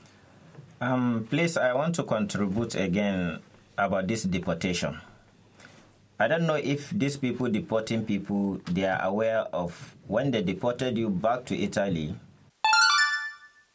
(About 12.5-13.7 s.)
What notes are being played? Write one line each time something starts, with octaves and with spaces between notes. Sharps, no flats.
A5
F6
F#6
D6
A6